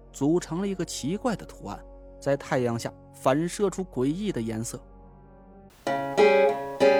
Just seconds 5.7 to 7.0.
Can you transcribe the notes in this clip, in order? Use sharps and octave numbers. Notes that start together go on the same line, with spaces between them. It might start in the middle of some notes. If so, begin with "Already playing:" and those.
C#3
G3 C#4 G#4
C#3
G3 C#4 G#4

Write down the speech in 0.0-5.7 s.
组成了一个奇怪的图案，在太阳下反射出诡异的颜色。